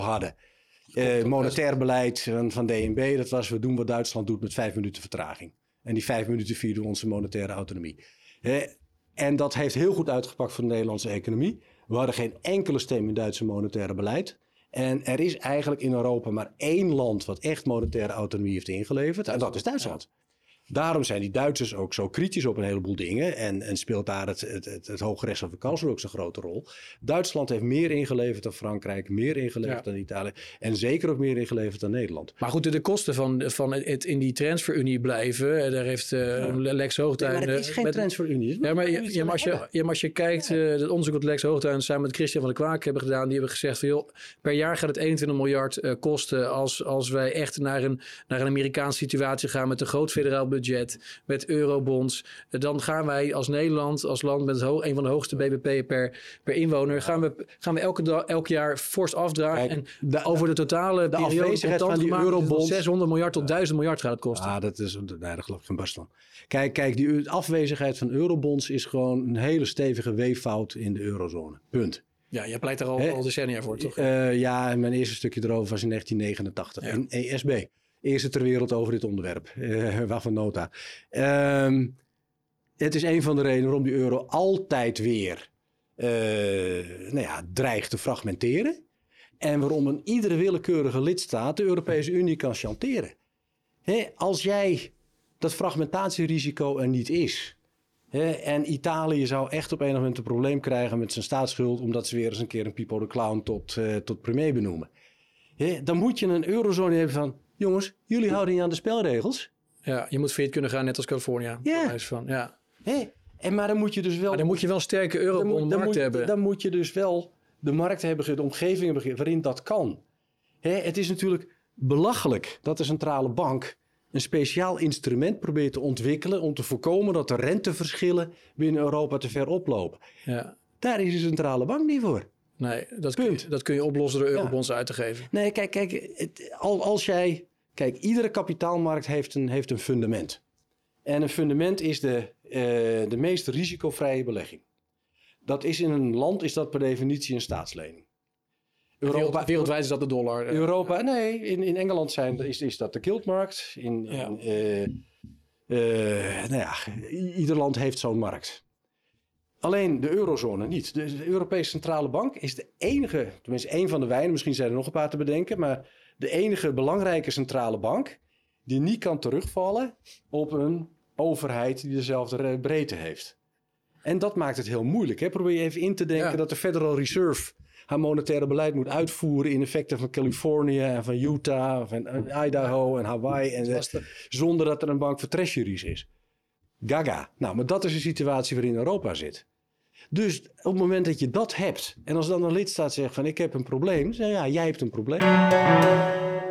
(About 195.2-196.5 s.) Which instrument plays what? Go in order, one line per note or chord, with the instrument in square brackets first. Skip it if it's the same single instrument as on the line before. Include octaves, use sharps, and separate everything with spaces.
[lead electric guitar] F#3 [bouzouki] D4
[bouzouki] F#3
[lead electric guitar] E3
[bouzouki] F#3